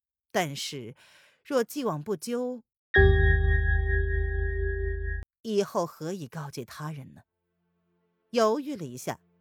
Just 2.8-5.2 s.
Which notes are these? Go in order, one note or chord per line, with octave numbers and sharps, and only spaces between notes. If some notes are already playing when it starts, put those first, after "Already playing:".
G1 D#2 G4 G#6 A#6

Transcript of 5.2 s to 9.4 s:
以后何以告诫他人呢？犹豫了一下，